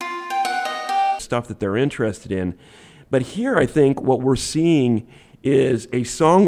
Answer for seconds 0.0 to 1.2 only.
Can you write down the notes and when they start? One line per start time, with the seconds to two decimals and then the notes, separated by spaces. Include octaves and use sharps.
0.01 F4
0.30 G5
0.45 F#5
0.65 D#5
0.89 G4